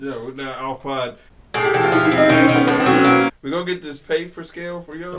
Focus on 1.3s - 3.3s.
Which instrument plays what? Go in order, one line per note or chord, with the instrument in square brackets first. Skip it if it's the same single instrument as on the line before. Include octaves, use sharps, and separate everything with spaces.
[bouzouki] A2 [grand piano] G#4
[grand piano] G4
[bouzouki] E3
[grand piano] F4
[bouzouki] F3 [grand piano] E4
[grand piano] E4
[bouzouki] C4
[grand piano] D#4
[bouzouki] D#3 [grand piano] C#4
[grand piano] C#4
[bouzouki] D#3
[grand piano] B3
[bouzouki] A2 [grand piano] B3
[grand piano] C4
[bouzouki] F#3
[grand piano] C#4
[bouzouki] A#3